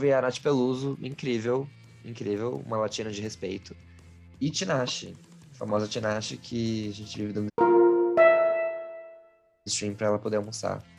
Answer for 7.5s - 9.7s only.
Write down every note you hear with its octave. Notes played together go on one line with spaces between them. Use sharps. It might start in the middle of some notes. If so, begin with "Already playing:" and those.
F4 A#4
E5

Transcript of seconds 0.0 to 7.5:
vi a Nath Peluso, incrível, incrível, uma latina de respeito. E Tinashe, famosa Tinashe que a gente vive dando